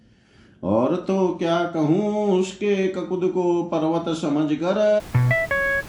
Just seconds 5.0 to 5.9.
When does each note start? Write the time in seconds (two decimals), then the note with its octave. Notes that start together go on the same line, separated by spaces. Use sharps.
5.15 B2
5.31 E5
5.51 C#5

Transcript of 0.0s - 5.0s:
और तो क्या कहूँ, उसके ककुद को पर्वत समझकर